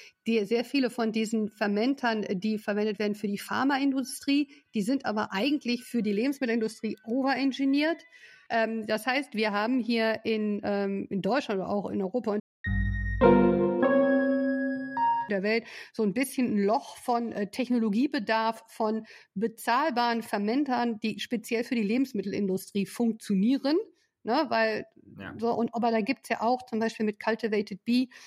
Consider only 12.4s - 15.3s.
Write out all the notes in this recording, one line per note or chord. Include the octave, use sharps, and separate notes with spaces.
A1 G2 A#6
D3 G3 B3 F4 A#4 C5
C4 C#5 G#6
A#5